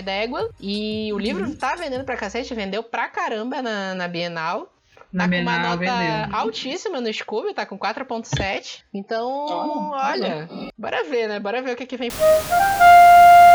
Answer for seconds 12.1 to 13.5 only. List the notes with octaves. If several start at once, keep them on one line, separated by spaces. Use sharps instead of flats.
D#5
F5
G5
F5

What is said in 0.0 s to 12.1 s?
d'Égua e o livro tá vendendo pra cacete, vendeu pra caramba na, na Bienal. Na Tá com uma nota vendeu. altíssima no Scooby, tá com 4.7. Então, Oh, olha, bora ver, né? Bora ver o que, que vem